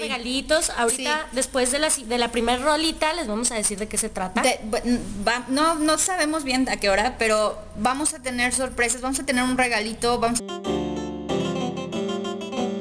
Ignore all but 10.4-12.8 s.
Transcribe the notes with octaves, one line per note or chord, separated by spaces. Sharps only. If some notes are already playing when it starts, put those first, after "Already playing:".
Already playing: G3
F4
D2 D3 F3 G4
A4
F2 C3 E3 G3 G4
E4
F4
C4
B3
C4
A2 G3 E4
F4
F4
E4
C4
A2 G3 B3